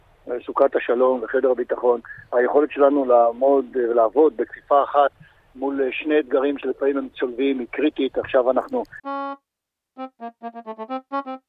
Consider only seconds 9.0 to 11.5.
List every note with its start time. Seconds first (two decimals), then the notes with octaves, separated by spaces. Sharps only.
9.05 C#4
9.98 C4
10.21 A#3
10.43 A#3
10.54 A#3
10.66 A3
10.78 A3
10.90 C4
11.12 C#4
11.26 C4